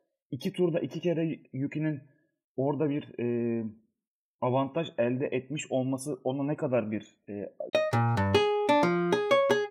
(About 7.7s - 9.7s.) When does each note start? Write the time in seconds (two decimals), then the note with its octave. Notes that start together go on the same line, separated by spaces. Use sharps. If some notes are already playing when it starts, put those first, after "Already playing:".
7.75 D#5
7.93 A#2
8.17 G2
8.34 G#4
8.69 D4
8.83 F3
9.12 G#4
9.31 C#5
9.51 G#4